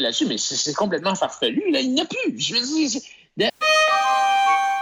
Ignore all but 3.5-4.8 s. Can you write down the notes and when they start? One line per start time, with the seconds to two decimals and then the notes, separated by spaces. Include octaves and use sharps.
3.62 D#5 D#6
3.76 D#6
3.90 G5 D6
4.04 C6
4.46 C#6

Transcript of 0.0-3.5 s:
là-dessus, mais c'est complètement farfelu, là. Il n'y a plus. Je veux dire,